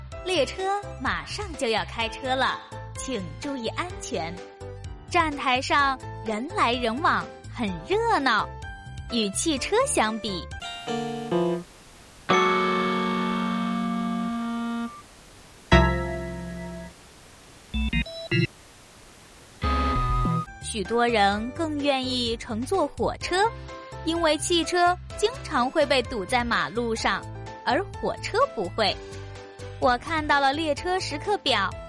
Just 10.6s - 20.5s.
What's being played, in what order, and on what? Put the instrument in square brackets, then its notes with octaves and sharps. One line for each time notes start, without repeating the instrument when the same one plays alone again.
[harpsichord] F5 G5 A#5
D3 A#3 D5
[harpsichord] E3 [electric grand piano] F3
[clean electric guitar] F#3 A4 [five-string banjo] G#3 F#4 [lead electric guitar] A#3 C#5 [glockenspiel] D6 C#7
[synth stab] C2 F3 E5 A#5 G#6 B6
[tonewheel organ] B1 A3
A#1 D#3 F3 A#3
E5
A#2 C#3 E3 F3 E4 F4
[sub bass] C#2 [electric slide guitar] B3 C4 G#4 [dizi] D#6
[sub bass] D1 [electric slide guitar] B2
[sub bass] F1
E3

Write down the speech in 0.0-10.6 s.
列车马上就要开车了，请注意安全。”站台上人来人往，很热闹。与汽车相比，